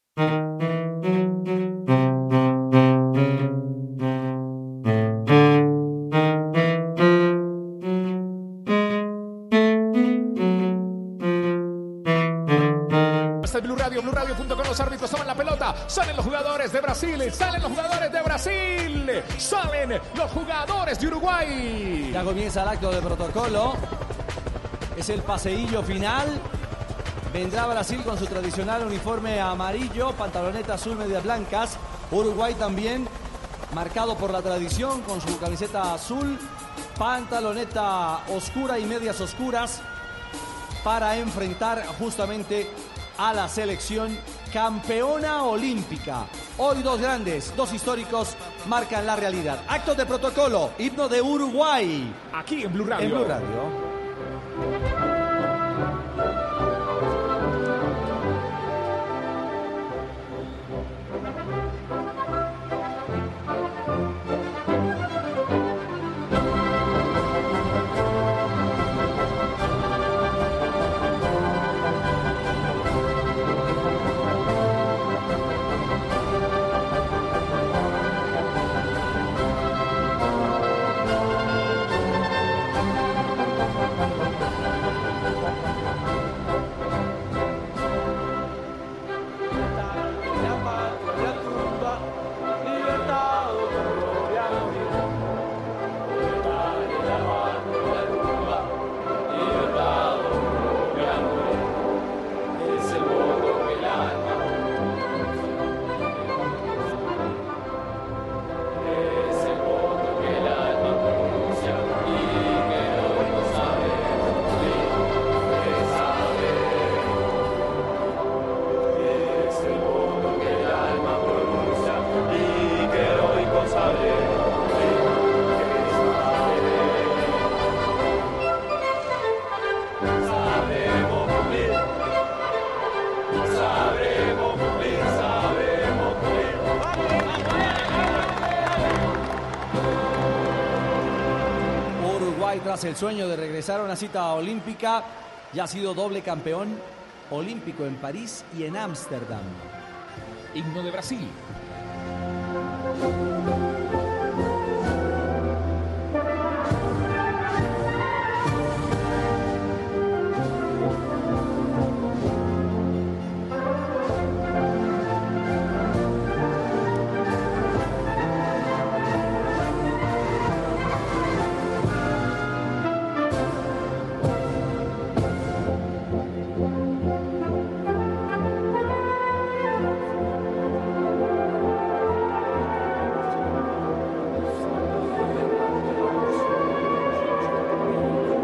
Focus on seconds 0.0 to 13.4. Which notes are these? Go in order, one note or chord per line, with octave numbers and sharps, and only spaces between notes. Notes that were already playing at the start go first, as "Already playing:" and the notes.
D#3
E3
F#3
F#3
C3
C3
C3
C#3
C3
A2
D3
D#3
E3
F3
F#3
G#3
A3
B3
F#3
F3
E3
D3
D#3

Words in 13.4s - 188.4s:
Este es Blue Radio, BlueRadio.com. Los árbitros toman la pelota. Salen los jugadores de Brasil. Salen los jugadores de Brasil. Salen los jugadores de Uruguay. Ya comienza el acto de protocolo. Es el paseillo final. Vendrá Brasil con su tradicional uniforme amarillo, pantaloneta azul, medias blancas. Uruguay también, marcado por la tradición, con su camiseta azul, pantaloneta oscura y medias oscuras, para enfrentar justamente a la selección campeona olímpica. Hoy dos grandes, dos históricos marcan la realidad. Actos de protocolo, himno de Uruguay. Aquí en Blue Radio. En Blue Radio. El sueño de regresar a una cita olímpica, ya ha sido doble campeón olímpico en París y en Ámsterdam. Himno de Brasil.